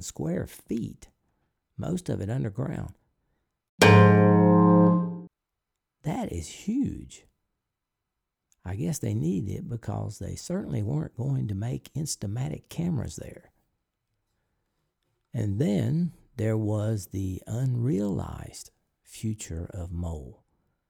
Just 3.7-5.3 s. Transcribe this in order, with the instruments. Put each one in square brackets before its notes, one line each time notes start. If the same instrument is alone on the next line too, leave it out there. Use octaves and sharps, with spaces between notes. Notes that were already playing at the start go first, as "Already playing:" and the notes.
[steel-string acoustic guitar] G#2 [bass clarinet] F3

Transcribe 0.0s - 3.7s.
square feet, most of it underground.